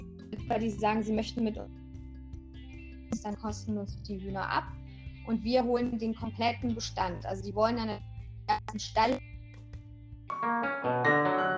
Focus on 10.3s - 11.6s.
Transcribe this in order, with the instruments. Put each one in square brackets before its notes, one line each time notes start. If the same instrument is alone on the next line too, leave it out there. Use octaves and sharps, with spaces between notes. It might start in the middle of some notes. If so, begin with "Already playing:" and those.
Already playing: [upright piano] C#6
[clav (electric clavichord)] A#3
C#4
B2
[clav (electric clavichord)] D3 [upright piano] A#6
[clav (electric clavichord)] F#3
[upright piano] F#6